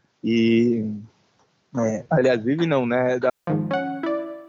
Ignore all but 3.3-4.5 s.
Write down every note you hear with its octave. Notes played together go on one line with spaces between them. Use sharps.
G#2 D#3 F3
C#4 F#5
E4 D5